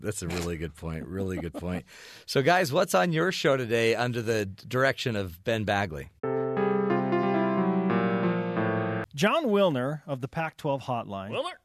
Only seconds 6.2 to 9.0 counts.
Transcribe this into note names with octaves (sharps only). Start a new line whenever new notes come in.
C3 A4
G3 G#4
C3 F4
F4
G3
E4
F#3
A#2
F3
A2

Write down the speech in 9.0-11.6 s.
Jon Wilner of the Pac 12 Hotline Wilner?